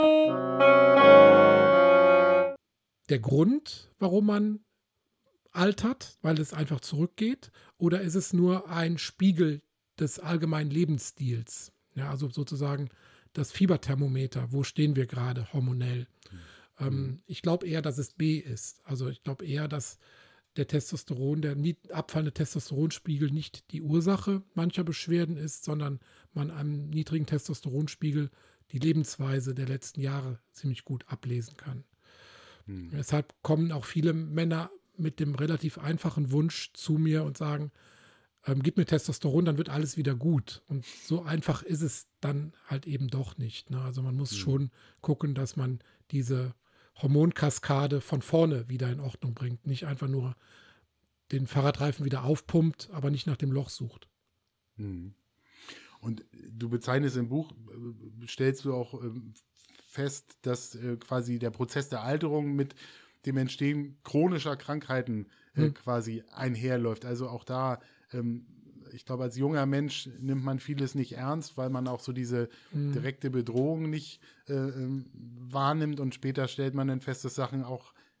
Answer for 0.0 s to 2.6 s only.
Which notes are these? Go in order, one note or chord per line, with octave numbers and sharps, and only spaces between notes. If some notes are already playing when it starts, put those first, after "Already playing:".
Already playing: D#4
C3 F#3
C#4
G#2 D#3 F#3 C#4
C#4
F#2 F3